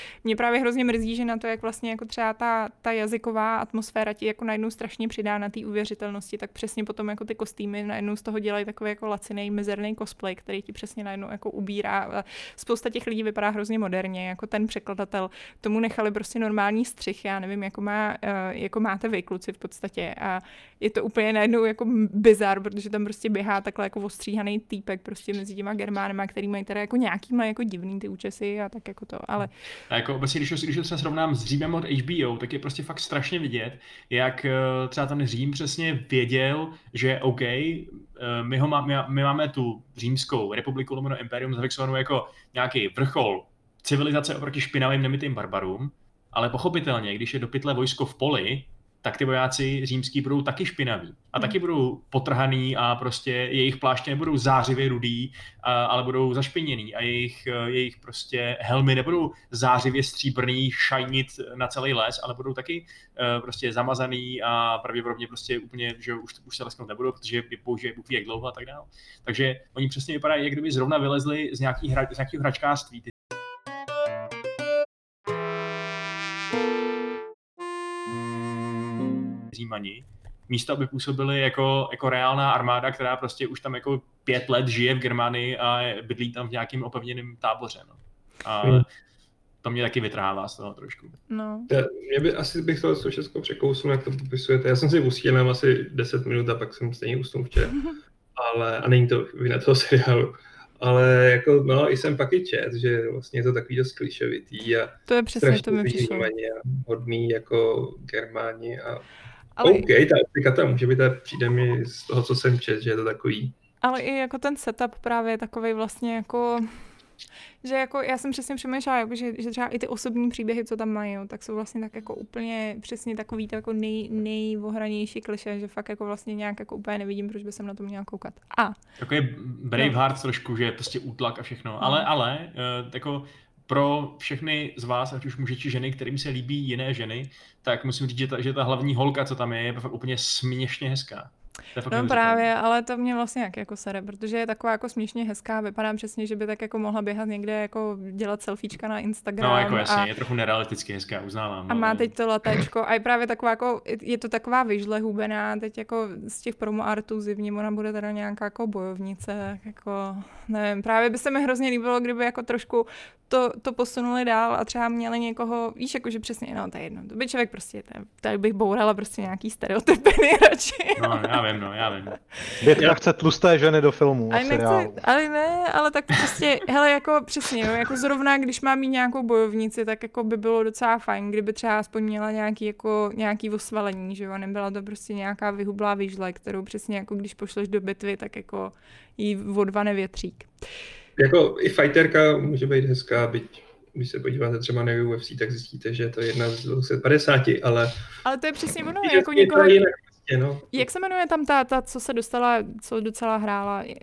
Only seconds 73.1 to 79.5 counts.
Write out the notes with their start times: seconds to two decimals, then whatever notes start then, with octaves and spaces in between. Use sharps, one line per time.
73.31 B4
73.67 C#4
73.88 D4
74.06 A2
74.31 A#3
74.44 C5
74.59 D4
75.27 E3 G3 G#4 C6
76.53 B3 F4 A4 A#4
77.60 F4
78.07 A#2
78.99 G3 C4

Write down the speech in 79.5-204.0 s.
římani, místo aby působili jako, jako reálná armáda, která prostě už tam jako pět let žije v Germánii a bydlí tam v nějakým opevněném táboře. No. A hmm. to mě taky vytrhává z toho trošku. No. Já, mě by, asi bych to všechno překousnul, jak to popisujete. Já jsem si usíl asi 10 minut a pak jsem stejně usnul včera. Ale, a není to vina toho seriálu. Ale jako, no, jsem pak i čet, že vlastně je to takový dost klišovitý a to je přesně, to mi přišlo. A hodný jako Germáni a ale... OK, ta optika tam může být, přijde mi z toho, co jsem čet, že je to takový. Ale i jako ten setup právě je takový vlastně jako že jako já jsem přesně přemýšlela, jako, že, že třeba i ty osobní příběhy, co tam mají, jo, tak jsou vlastně tak jako úplně přesně takový to jako nej, nejvohranější kliše, že fakt jako vlastně nějak jako úplně nevidím, proč by jsem na to měla koukat. A. Takový Braveheart no. trošku, že je prostě útlak a všechno, no. ale, ale, uh, jako pro všechny z vás, ať už muži či ženy, kterým se líbí jiné ženy, tak musím říct, že ta, že ta hlavní holka, co tam je, je úplně směšně hezká. No právě, ale to mě vlastně jak jako sere, protože je taková jako směšně hezká, vypadá přesně, že by tak jako mohla běhat někde jako dělat selfiečka na Instagram. No jako jasně, a, je trochu nerealisticky hezká, uznávám. A má teď to latečko a je právě taková jako, je to taková vyžle hubená, teď jako z těch promo artů zivní, ona bude teda nějaká jako bojovnice, jako nevím, právě by se mi hrozně líbilo, kdyby jako trošku to, to posunuli dál a třeba měli někoho, víš, jakože přesně, no to je jedno, to by člověk prostě, tak bych bourala prostě nějaký stereotypy nejradši. No, já vím, no, já vím. Bětka chce tlusté ženy do filmu. Ale, nechce, ale ne, ale tak prostě, hele, jako přesně, jo, jako zrovna, když má mít nějakou bojovnici, tak jako by bylo docela fajn, kdyby třeba aspoň měla nějaký, jako, nějaký osvalení, že jo, nebyla to prostě nějaká vyhublá výžle, kterou přesně jako když pošleš do bitvy, tak jako jí odvane větřík jako i fighterka může být hezká, byť když se podíváte třeba na UFC, tak zjistíte, že je to jedna z 250, ale... Ale to je přesně ono, jako někoho... Jinak, prostě, no. Jak se jmenuje tam ta, ta, co se dostala, co docela hrála?